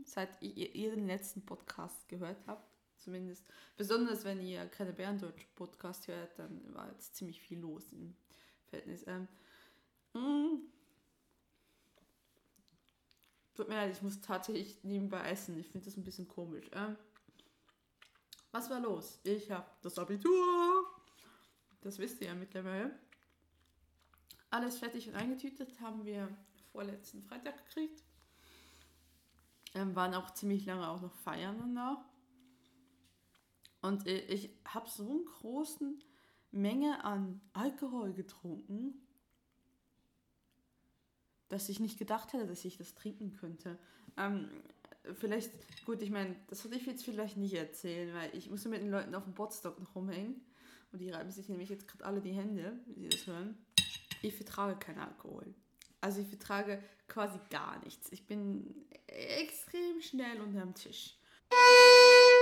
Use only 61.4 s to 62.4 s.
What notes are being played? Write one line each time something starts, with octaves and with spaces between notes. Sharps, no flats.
B4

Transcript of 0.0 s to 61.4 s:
seit ihr, ihr den letzten Podcast gehört habt. Zumindest. Besonders wenn ihr keine Bärendeutsch Podcast hört, dann war jetzt ziemlich viel los im Verhältnis. Ähm, mm. Tut mir leid, ich muss tatsächlich nebenbei essen. Ich finde das ein bisschen komisch. Ähm, was war los? Ich habe das Abitur. Das wisst ihr ja mittlerweile. Alles fertig und eingetütet haben wir vorletzten Freitag gekriegt. Ähm, waren auch ziemlich lange auch noch feiern danach. Und ich habe so eine große Menge an Alkohol getrunken, dass ich nicht gedacht hätte, dass ich das trinken könnte. Ähm, vielleicht, gut, ich meine, das würde ich jetzt vielleicht nicht erzählen, weil ich musste mit den Leuten auf dem Botstock noch rumhängen. Und die reiben sich nämlich jetzt gerade alle die Hände, wie sie das hören ich vertrage keinen Alkohol. Also ich vertrage quasi gar nichts. Ich bin extrem schnell unterm Tisch.